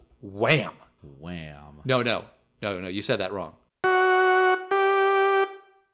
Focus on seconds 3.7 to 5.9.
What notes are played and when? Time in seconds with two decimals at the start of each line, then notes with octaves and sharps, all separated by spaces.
3.84 F#4
4.71 G4